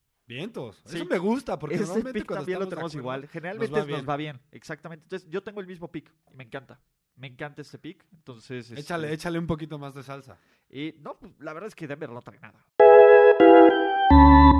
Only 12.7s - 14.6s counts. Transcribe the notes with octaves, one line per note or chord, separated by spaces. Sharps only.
G#4 B4 E5 G#5
E4 G4 B4 F5 G#5
G5
D2 C#4 A5 B5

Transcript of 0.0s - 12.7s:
Vientos. Sí. Eso me gusta, porque este normalmente pick también lo tenemos igual. Generalmente nos va bien. Exactamente. Entonces, yo tengo el mismo pick y me encanta. Me encanta este pick. Entonces, Échale, este, échale un poquito más de salsa. eh, no, pues, la verdad es que Denver no trae nada.